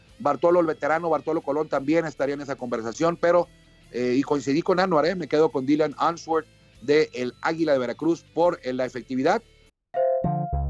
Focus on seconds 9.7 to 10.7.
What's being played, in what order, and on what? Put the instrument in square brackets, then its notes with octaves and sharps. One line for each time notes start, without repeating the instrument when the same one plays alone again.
[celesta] C5 E5 F5
[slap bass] D3 F3 [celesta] F5
[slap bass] C#2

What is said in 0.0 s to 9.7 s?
Bartolo, el veterano, Bartolo Colón también estaría en esa conversación, pero, eh, y coincidí con Anuar, me quedo con Dylan Answorth del el Águila de Veracruz por eh, la efectividad.